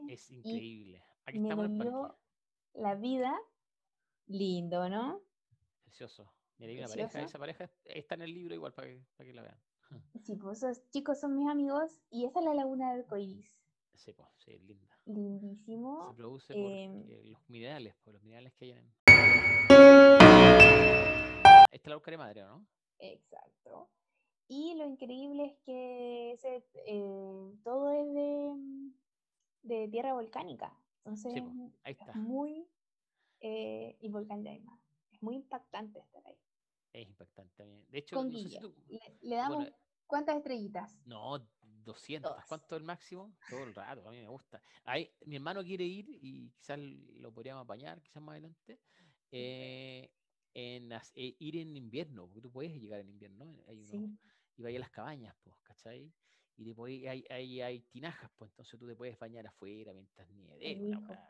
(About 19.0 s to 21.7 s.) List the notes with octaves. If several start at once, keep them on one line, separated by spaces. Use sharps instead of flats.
C#7
C#4
B1
E7
G5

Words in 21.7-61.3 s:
Esta es la Araucaria Madre, ¿no? Exacto. Y lo increíble es que ese, eh, todo es de, de, tierra volcánica. Entonces, sí, pues, ahí está. muy... Eh, y volcán Yaima muy impactante estar ahí. Es impactante también. De hecho, le, damos cuántas estrellitas. No, 200. ¿Cuánto es el máximo? Todo el rato, a mí me gusta. Ahí, mi hermano quiere ir y quizás lo podríamos apañar, quizás más adelante. Eh, en eh, ir en invierno, porque tú puedes llegar en invierno. Hay uno, Y vaya a las cabañas, pues, ¿cachai? Y después hay, hay, hay, tinajas, pues entonces tú te puedes bañar afuera mientras nieve.